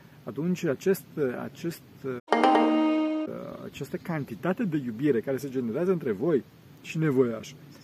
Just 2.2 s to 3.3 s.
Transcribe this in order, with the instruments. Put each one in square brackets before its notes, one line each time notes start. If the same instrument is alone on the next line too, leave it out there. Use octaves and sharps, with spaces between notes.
[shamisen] A#3 [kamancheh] D#4
[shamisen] C4
A#3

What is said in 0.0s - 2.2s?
atunci acest, acest,